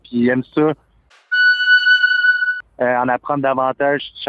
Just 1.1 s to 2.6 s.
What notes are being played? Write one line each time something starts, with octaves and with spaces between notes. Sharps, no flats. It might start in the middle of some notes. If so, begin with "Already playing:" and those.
F#6